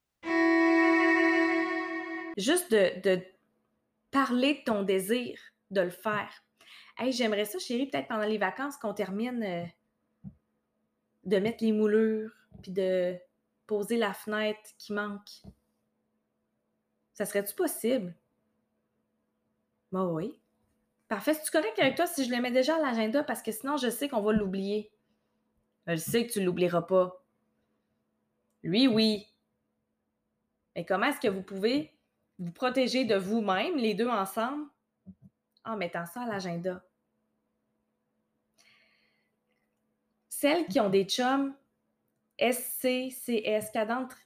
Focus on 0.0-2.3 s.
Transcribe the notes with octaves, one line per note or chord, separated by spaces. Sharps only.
E4 F#4